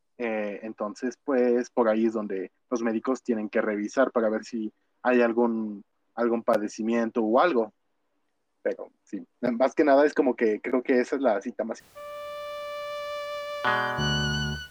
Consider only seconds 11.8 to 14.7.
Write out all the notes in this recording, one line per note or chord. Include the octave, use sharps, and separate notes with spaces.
D5
B2 G#3 F#6 G6
D2 F#6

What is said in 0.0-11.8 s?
Eh, entonces, pues por ahí es donde los médicos tienen que revisar para ver si hay algún, algún padecimiento o algo. Pero sí, más que nada es como que creo que esa es la cita más